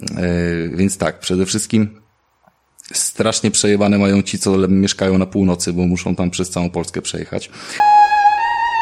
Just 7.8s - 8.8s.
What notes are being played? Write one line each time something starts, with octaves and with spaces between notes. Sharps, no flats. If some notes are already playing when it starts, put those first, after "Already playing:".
Already playing: G#5
A#5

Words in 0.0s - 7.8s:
E, więc tak, przede wszystkim Strasznie przejebane mają ci, co mieszkają na północy, bo muszą tam przez całą Polskę przejechać.